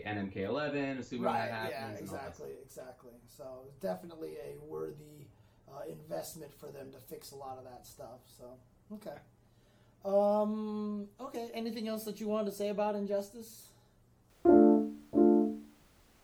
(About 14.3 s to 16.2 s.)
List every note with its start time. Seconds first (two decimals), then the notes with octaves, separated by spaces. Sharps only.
14.45 A3 D4 F4
15.13 A3 D4 F4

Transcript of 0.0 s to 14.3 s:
NMK11, assuming Right, that happens. yeah, and all that exactly, exactly. So it's definitely a worthy uh, investment for them to fix a lot of that stuff. So, okay. Um, okay, anything else that you wanted to say about Injustice?